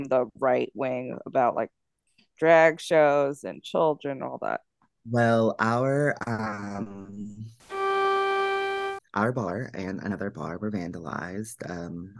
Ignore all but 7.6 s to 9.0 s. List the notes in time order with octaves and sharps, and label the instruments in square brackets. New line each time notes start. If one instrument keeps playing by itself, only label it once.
[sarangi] G4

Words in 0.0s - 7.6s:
the right wing about like drag shows and children, all that. Well, our um